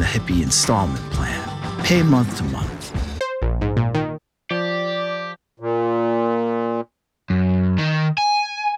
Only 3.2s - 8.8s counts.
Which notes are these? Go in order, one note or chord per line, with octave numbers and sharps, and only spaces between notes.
C5
A#1
G#2
A#2
D#3
F3 G4 D5
A#2
F#2
D#3
G#5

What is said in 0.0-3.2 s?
hippie installment plan, pay month to month.